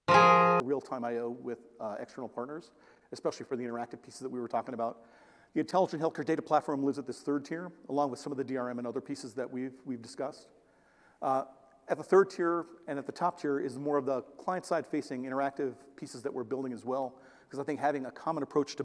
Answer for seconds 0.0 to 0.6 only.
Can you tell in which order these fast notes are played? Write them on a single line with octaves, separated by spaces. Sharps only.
F3 A#4 G#4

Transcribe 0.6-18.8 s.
real-time I.O. with uh, external partners, especially for the interactive pieces that we were talking about. The intelligent healthcare data platform lives at this third tier, along with some of the DRM and other pieces that we've, we've discussed. Uh, at the third tier and at the top tier is more of the client-side facing interactive pieces that we're building as well, because I think having a common approach to